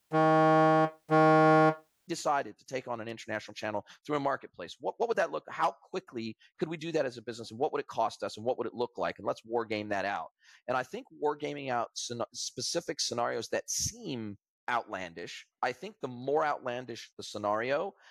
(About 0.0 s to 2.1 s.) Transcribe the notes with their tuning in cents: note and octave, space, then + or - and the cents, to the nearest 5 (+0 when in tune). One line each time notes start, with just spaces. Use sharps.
D#3 +25
D#3 +15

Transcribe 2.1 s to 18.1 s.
decided to take on an international channel through a marketplace? What, what would that look how quickly could we do that as a business and what would it cost us and what would it look like? And let's war game that out. And i think war gaming out specific scenarios that seem outlandish i think the more outlandish the scenario